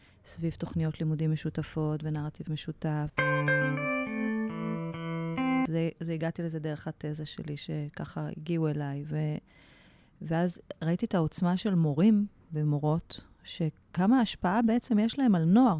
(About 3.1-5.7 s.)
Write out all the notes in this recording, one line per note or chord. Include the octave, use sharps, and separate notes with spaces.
D3 C5
C5
C4
D5
A3
E3
E3
C4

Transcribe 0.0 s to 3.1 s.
סביב תוכניות לימודים משותפות ונרטיב משותף.